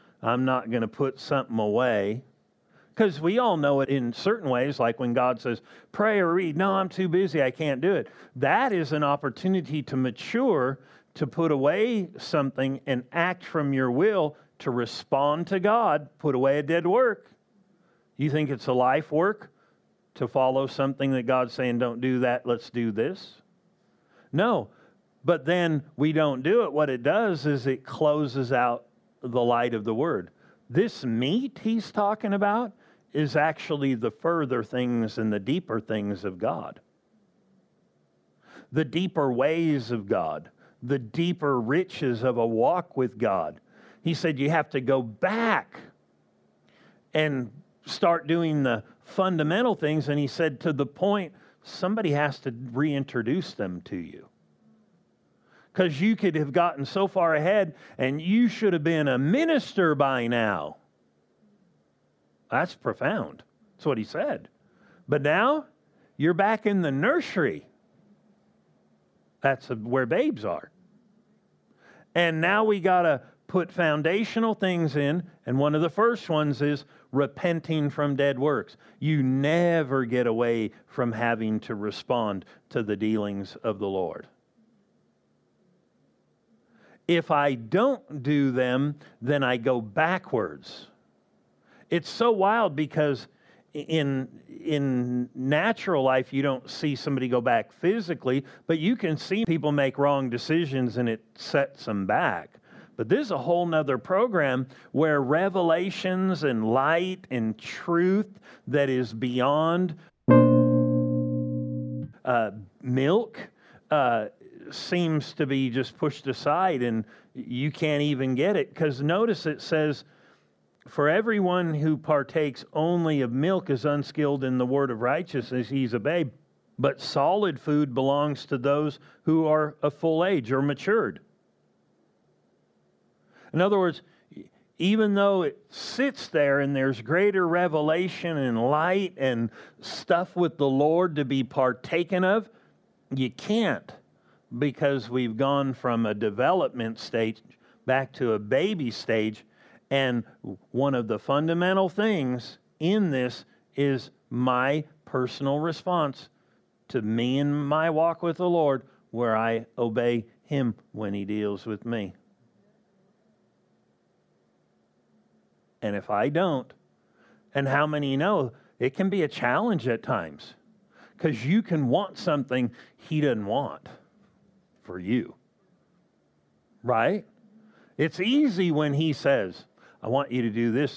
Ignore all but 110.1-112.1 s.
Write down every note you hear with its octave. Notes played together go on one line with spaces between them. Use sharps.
B2 A#3 D4 C5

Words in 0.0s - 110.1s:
I'm not going to put something away. Because we all know it in certain ways, like when God says, pray or read, no, I'm too busy, I can't do it. That is an opportunity to mature, to put away something and act from your will to respond to God, put away a dead work. You think it's a life work to follow something that God's saying, don't do that, let's do this? No. But then we don't do it. What it does is it closes out the light of the word. This meat he's talking about is actually the further things and the deeper things of God. The deeper ways of God, the deeper riches of a walk with God. He said you have to go back and start doing the fundamental things. And he said to the point, somebody has to reintroduce them to you. Because you could have gotten so far ahead and you should have been a minister by now. That's profound. That's what he said. But now you're back in the nursery. That's where babes are. And now we got to put foundational things in, and one of the first ones is repenting from dead works. You never get away from having to respond to the dealings of the Lord. If I don't do them, then I go backwards. It's so wild because in in natural life you don't see somebody go back physically, but you can see people make wrong decisions and it sets them back. But this is a whole nother program where revelations and light and truth that is beyond